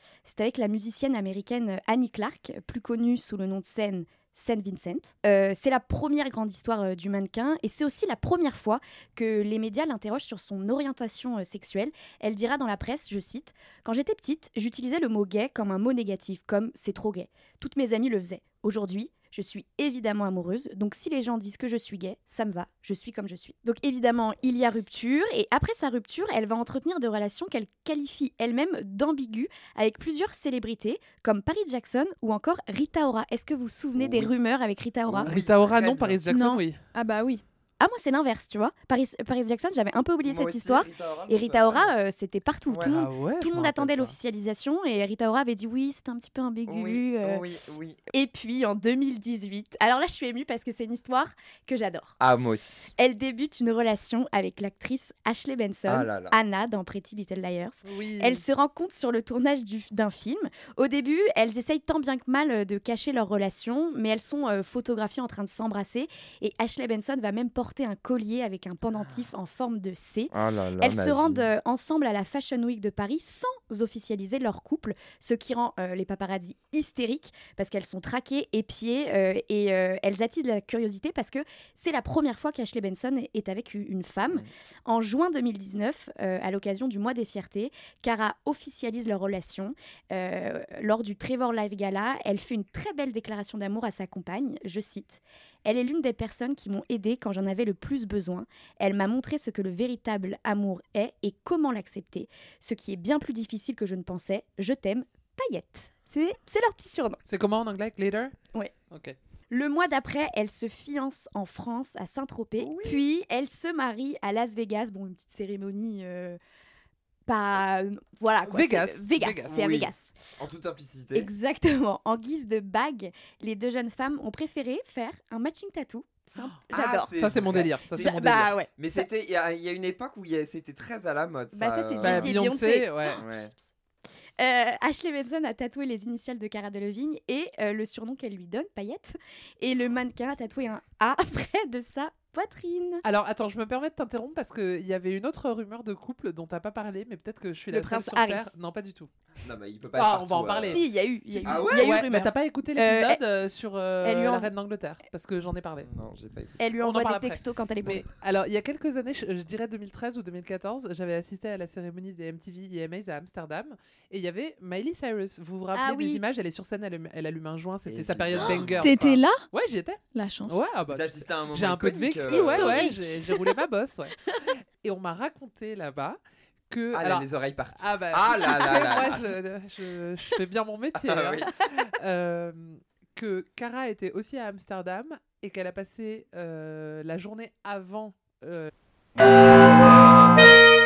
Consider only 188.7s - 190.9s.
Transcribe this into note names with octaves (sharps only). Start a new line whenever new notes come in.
A#2 F3 G4 C5 E5 F#6
D#6
A#4 D#5